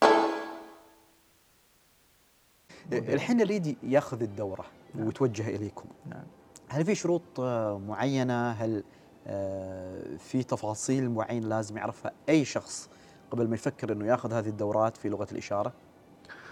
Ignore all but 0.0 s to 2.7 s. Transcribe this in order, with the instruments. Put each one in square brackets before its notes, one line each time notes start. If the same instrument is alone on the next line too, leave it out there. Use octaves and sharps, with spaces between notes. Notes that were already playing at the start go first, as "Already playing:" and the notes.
[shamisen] E4 G#4 A4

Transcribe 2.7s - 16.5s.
الحين اللي يريد يأخذ الدورة نعم. وتوجه إليكم. نعم. هل في شروط آه، معينة؟ هل آه، في تفاصيل معينه لازم يعرفها أي شخص قبل ما يفكر إنه يأخذ هذه الدورات في لغة الإشارة؟